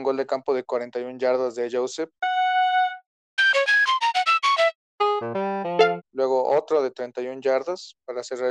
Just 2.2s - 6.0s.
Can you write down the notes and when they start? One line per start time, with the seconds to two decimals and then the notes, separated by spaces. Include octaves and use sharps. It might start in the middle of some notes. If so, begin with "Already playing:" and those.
2.23 F#5
3.38 G6
3.54 C#5
3.67 G#6
3.87 C6
4.01 A#5
4.15 F#5
4.26 E6
4.43 C#6
4.58 E5
5.00 G#4
5.21 A#2
5.34 G3
5.64 F3
5.79 A4 F5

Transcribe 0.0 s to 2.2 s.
gol de campo de 41 yardas de Joseph,